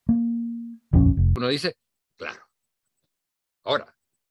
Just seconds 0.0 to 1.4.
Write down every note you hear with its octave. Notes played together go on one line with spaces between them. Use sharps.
A#3
D#1 A#1 F2 C#4
F1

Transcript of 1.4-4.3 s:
uno dice, claro. Ahora,